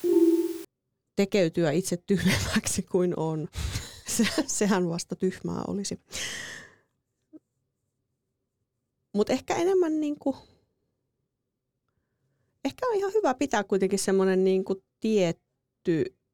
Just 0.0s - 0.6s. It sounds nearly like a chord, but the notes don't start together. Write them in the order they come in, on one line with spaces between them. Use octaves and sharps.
F4 G4 E4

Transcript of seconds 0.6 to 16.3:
tekeytyä itse tyhmemmäksi kuin on. Se, sehän vasta tyhmää olisi. Mutta ehkä enemmän niin kuin, ehkä on ihan hyvä pitää kuitenkin semmoinen niin kuin tietty